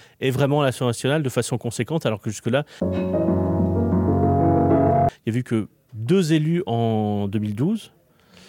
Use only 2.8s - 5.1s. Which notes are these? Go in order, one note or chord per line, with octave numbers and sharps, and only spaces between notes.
F#2 C#5
F#2
E3 D#5
F#2
E3
F#2
A#3
F#2
C#3
C#3
E3
A#3
C#3 E5
C#3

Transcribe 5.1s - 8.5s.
il y a eu que deux élus en 2012,